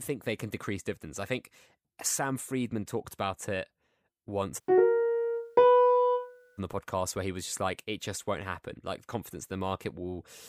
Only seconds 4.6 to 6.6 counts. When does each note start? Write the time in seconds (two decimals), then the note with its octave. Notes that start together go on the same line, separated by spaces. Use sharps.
4.68 F#4
4.78 A#4
5.57 B4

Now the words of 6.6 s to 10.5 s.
on the podcast where he was just like, it just won't happen. Like confidence in the market will